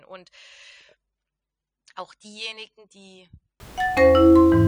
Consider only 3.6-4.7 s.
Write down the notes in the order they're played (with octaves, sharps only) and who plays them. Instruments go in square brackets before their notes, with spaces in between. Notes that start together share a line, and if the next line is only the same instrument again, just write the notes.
[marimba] F#5 A6
E2 C#4 C5 A#6
E4
C6
G#2 E3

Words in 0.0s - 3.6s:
Und auch diejenigen, die